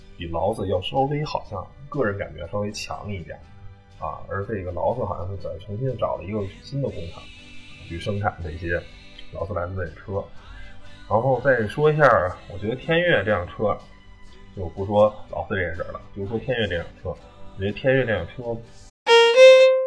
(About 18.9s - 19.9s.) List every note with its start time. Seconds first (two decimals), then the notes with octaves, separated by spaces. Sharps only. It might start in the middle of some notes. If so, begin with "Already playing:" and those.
19.08 A#4
19.36 C5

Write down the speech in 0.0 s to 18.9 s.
比劳斯要稍微好像个人感觉稍微强一点啊。而这个劳斯好像是在重新找了一个新的工厂。去生产这些劳斯莱斯的车，然后再说一下，我觉得天悦这辆车，就不说劳斯这件事了，就说天悦这辆车，我觉得天悦这辆车